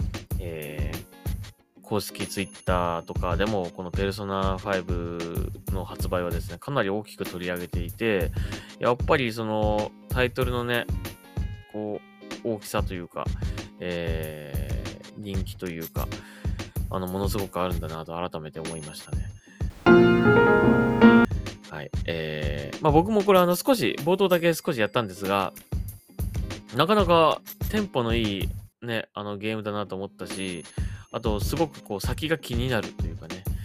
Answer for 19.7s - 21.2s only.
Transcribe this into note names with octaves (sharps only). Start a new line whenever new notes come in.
C2 A#2 F3 F4
C2 A#2 G#4
A#4
G#3 G#4
C2 A#2
A#2 A#3 A#4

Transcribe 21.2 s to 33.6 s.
はい。えー、まあ僕もこれあの少し、冒頭だけ少しやったんですが、なかなかテンポのいいね、あのゲームだなと思ったし、あとすごくこう先が気になるというかね、